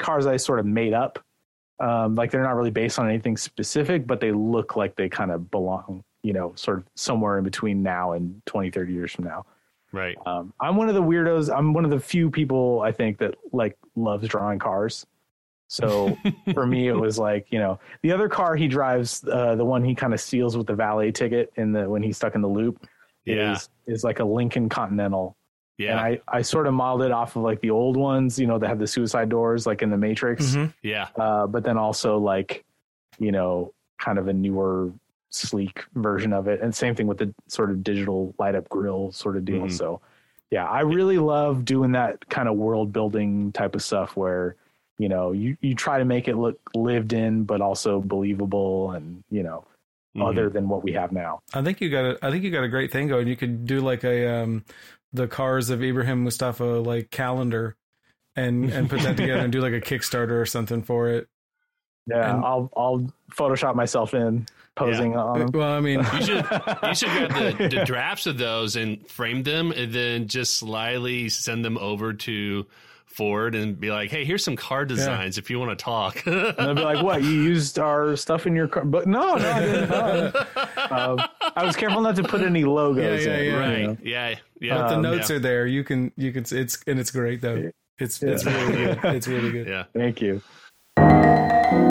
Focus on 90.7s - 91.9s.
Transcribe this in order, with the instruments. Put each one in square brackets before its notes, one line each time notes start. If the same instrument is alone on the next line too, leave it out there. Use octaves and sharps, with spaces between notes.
[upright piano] D#2 D#3 G#3 B3 [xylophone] F5
[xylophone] F#5
F5
F#5
F5
F#5
[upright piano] F3 B3 D#4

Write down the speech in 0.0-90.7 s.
cars I sort of made up. Um, like they're not really based on anything specific, but they look like they kind of belong. You know, sort of somewhere in between now and 20, 30 years from now. right. Um, I'm one of the weirdos. I'm one of the few people I think that like loves drawing cars. So for me, it was like you know the other car he drives, uh, the one he kind of steals with the valet ticket in the when he's stuck in the loop, Yeah. is is like a Lincoln Continental, Yeah. and. I I sort of modeled it off of like the old ones, you know, that have the suicide doors, like in the Matrix, Mhm. yeah. uh, but then also like you know kind of a newer sleek version of it and same thing with the sort of digital light up grill sort of deal Mhm. so yeah i really love doing that kind of world building type of stuff where you know you, you try to make it look lived in but also believable and you know Mhm. other than what we have now I think you got a I think you got a great thing going. You could do like a um the cars of Ibrahim Moustafa like calendar and and put that together and do like a Kickstarter or something for it. yeah And- i'll i'll photoshop myself in posing on them Well, I mean, You should you should grab the, the drafts of those and frame them, and then just slyly send them over to Ford and be like, "Hey, here's some car designs if you want to talk." and they'll be like what you used our stuff in your car but no no i didn't um, i was careful not to put any logos Yeah, yeah, in yeah. you right? know? Yeah, yeah. but the Um, notes yeah. are there. You can you can it's and it's great though. It's it's really good. It's really good. yeah. thank you